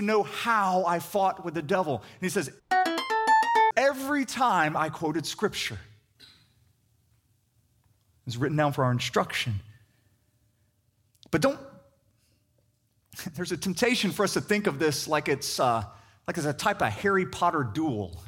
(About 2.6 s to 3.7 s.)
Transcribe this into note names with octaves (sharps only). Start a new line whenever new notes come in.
F#4
E4
C6
A4
A5
A#5
A4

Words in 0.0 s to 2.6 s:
know how I fought with the devil. And he says,